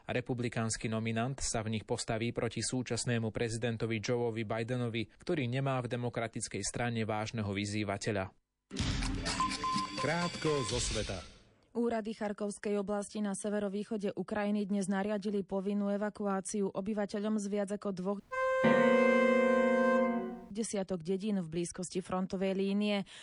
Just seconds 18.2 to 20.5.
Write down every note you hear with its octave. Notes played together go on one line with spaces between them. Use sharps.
C5
F#3 A#3 B3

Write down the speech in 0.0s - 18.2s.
Republikánsky nominant sa v nich postaví proti súčasnému prezidentovi Joeovi Bidenovi, ktorý nemá v demokratickej strane vážneho vyzývateľa. Krátko zo sveta. Úrady Charkovskej oblasti na severovýchode Ukrajiny dnes nariadili povinnú evakuáciu obyvateľom z viac ako dvoch